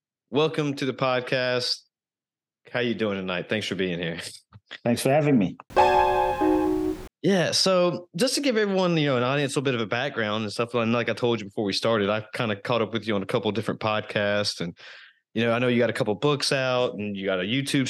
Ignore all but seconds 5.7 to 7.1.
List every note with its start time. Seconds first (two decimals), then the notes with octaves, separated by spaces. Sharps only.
5.77 F#4 C5 D5 F#5 G#5 A5
6.41 D#4 F#4